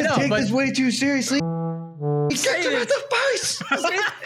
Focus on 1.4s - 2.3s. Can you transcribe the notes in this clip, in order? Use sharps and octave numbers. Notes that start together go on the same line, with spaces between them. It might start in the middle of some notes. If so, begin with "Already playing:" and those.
Already playing: E3
D3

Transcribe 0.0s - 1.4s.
You know, take this way too seriously.